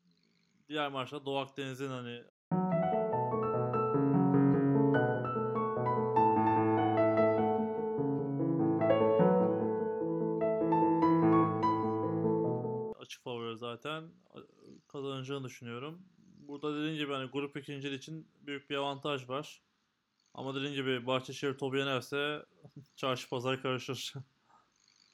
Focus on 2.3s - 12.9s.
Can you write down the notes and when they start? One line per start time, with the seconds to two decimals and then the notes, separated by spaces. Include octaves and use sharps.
2.51 F#3
2.72 F#3 E5
2.82 F#5
2.92 A3 E5
3.12 B2 A5
3.31 A3 C#6
3.43 E6
3.53 B2
3.73 A3 E6
3.94 C#3
4.14 F#3
4.34 C#3
4.54 C#3
4.75 A3
4.94 B2 F#6
5.14 B2
5.25 E6
5.35 A3
5.55 A3 C#6
5.76 B2
5.86 B5
5.97 A3
6.16 A2 A5
6.36 A2
6.47 A5
6.56 A2
6.77 A3 F#5
6.97 A2 E5
7.17 A3 E5
7.38 A3 F#5
7.58 A3
7.78 A3
7.98 C#3
8.19 C#3
8.39 E3
8.59 A2
8.79 A2 E5
8.90 C#5
9.00 A3
9.19 F#3 B4
9.40 A2
9.60 A3
9.80 A3
10.01 E3
10.20 A3
10.41 A3 E5
10.61 E3
10.72 A5
10.82 E3
11.02 E3 B5
11.22 A2
11.33 C#6
11.43 A2
11.62 A2 B5
11.83 A2
12.03 E3
12.24 A3
12.44 B2
12.63 A3